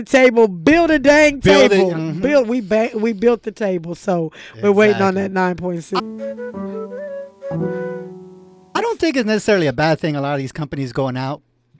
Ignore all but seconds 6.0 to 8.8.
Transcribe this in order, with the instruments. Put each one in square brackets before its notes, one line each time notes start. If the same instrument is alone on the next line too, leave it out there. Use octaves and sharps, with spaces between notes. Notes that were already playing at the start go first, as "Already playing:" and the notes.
Already playing: [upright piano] A3
[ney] C#5
B4
[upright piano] G3 [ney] G4
[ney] A4
B4
D5
C#5
C#5
[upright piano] E3
[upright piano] F#3 [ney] B4